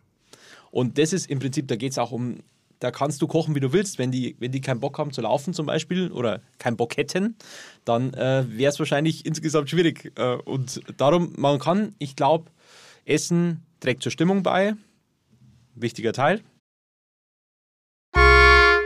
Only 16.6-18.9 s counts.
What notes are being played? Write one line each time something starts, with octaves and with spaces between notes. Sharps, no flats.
C2 F4 G#4 C#6